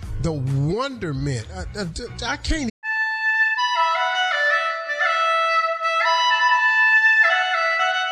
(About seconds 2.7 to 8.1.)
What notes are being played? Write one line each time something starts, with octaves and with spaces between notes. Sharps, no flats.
A5
B5
E5
F#5
F#5
D5
E5
D5
F#5
E5
E5
A5
B5
A5
B5
A5
E5
F#5
E5
F#5
F#5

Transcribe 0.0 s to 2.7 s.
the wonderment, uh, uh, I, I- I can't